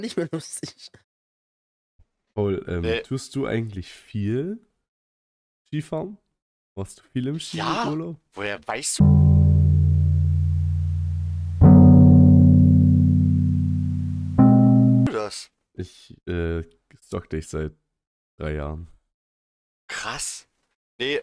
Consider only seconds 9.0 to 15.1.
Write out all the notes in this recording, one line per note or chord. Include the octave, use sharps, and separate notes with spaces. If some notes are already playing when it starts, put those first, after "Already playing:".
Already playing: F2 D3 G3
F#2 D3 F#3 B3
B2 G#3 C4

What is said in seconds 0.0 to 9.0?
nicht mehr lustig. Paul, ähm, Nee. tust du eigentlich viel Skifahren? Machst du viel im Ja. Skiurlaub? Woher weißt